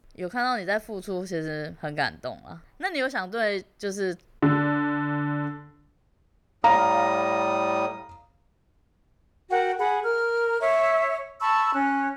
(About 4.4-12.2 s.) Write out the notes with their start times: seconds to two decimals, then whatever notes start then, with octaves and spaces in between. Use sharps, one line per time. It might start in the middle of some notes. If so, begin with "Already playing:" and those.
4.42 D3
6.64 A2 G3 F5 A#5 D#6
9.51 F#4 A#4 F#5 G5
9.79 G#4 F#5 B5
10.03 A#4 F6
10.61 C#5 E5
11.41 A5 B5 C#6 E6
11.74 C#4 F#6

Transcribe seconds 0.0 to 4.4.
有看到你在付出，其实很感动啊。那你有想对，就是